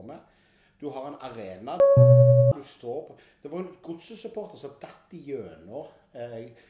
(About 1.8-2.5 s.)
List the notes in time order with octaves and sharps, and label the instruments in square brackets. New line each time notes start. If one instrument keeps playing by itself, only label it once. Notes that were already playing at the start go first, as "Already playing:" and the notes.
Already playing: [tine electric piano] C#5
B2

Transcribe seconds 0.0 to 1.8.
med. Du har en arena